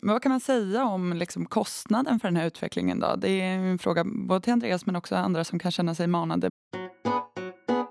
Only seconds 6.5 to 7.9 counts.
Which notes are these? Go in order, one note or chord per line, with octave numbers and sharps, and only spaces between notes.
F#3
B3 D4 G#4
F#3
B3 D4 G#4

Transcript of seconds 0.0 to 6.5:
Men vad kan man säga om liksom kostnaden för den här utvecklingen? Då? Det är en fråga både till Andreas men också andra som kan känna sig manade.